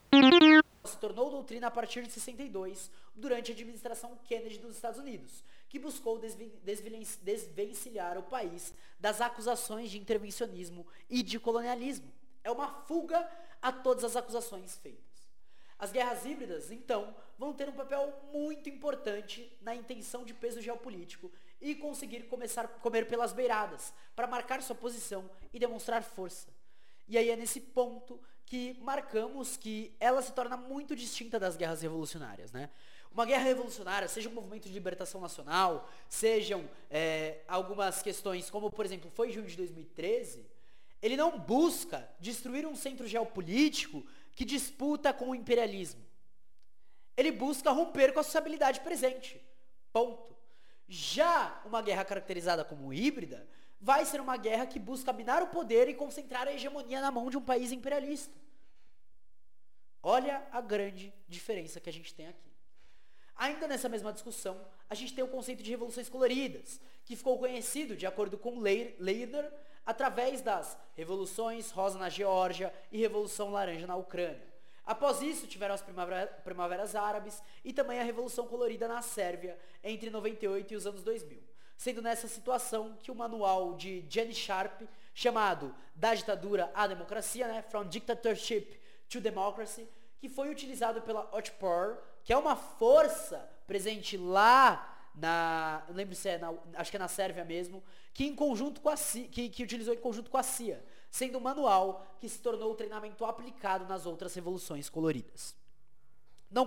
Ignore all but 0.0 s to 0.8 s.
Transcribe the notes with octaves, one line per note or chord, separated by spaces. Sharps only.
C#4
C4
F4
D#4